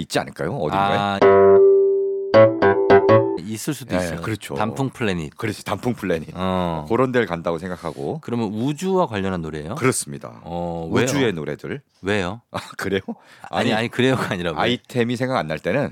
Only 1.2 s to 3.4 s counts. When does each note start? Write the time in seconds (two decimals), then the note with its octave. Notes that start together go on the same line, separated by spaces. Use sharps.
1.22 G2
2.34 A2
2.62 G2
2.90 G2
3.09 A2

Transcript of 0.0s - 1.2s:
있지 않을까요? 어딘가에? 아,